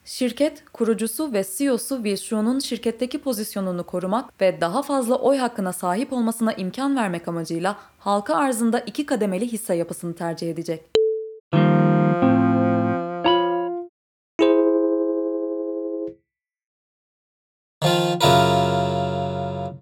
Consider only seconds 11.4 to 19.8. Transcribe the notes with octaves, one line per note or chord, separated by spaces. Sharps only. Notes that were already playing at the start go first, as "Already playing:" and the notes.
D#3 F3 G3 A#3
A2 C4
F4 C#5 A#5 B5
E4 G#4 C5
D#3 F3 F4
F#2 C#3 E4 F4 A#4 B4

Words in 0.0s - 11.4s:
Şirket, kurucusu ve CEO'su Will Shu'nun şirketteki pozisyonunu korumak ve daha fazla oy hakkına sahip olmasına imkan vermek amacıyla halka arzında iki kademeli hisse yapısını tercih edecek.